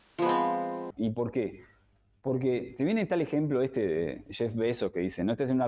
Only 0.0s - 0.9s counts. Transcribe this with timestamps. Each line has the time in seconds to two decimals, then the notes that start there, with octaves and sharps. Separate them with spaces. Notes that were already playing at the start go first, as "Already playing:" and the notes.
0.18 F3
0.22 B3
0.26 G#3
0.29 C4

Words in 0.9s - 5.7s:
¿Y por qué? Porque si viene tal ejemplo este de Jeff Bezos que dice, no estés en una